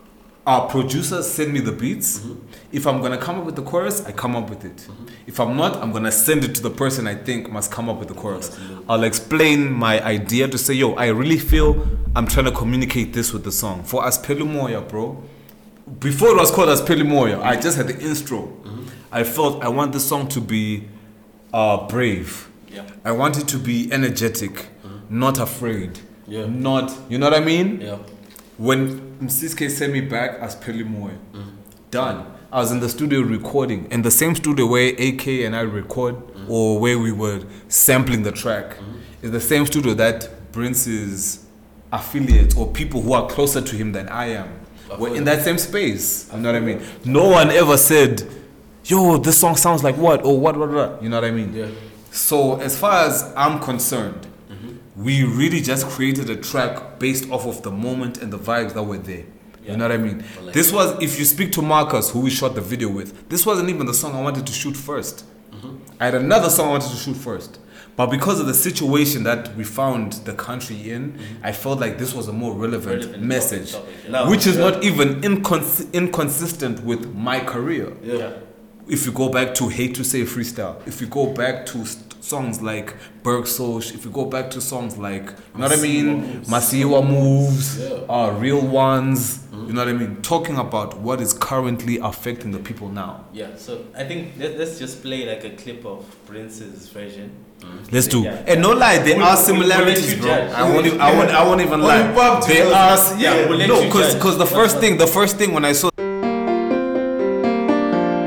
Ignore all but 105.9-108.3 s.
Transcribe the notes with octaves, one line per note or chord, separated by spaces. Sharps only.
G3
A#3
F4
C4
C4
G3
A#3
D4
F3